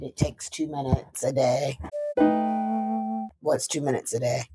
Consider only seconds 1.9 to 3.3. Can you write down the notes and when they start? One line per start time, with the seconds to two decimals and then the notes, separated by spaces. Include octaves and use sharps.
1.93 D5
2.17 A3 D#4 B4 G5